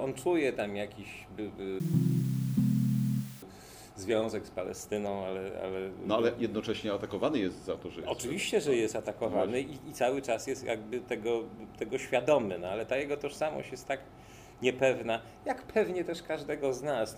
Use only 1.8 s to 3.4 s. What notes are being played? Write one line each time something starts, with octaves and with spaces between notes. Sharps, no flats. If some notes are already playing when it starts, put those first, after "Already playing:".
Already playing: D#3 F3
C3 E3 G3 C4
C3 F3 G#3 B3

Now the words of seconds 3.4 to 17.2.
związek z Palestyną, ale... ale No ale jednocześnie atakowany jest za to, że jest Oczywiście, że jest atakowany i, i cały czas jest jakby tego, tego świadomy, no ale ta jego tożsamość jest tak niepewna, jak pewnie też każdego z nas.